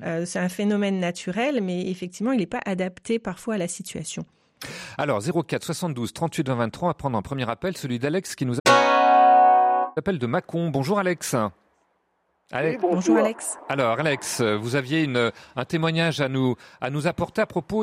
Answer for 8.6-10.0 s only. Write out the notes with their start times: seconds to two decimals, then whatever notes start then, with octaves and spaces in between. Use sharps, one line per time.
8.66 B3 C#4 D#4 F#4